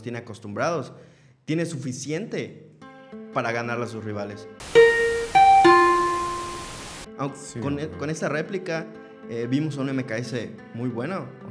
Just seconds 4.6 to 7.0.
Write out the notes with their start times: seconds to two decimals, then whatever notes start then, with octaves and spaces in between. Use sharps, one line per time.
4.75 A#4
5.35 G5
5.64 F4